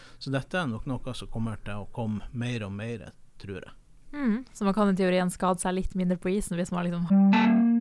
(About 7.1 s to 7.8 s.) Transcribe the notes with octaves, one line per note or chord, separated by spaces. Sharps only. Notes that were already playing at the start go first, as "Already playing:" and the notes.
Already playing: G3
A#3 A5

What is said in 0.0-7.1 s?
så, dette er nok noe som kommer til å komme mer og mer, tror jeg. Mm, så man kan i teorien skade seg litt mindre på isen hvis man liksom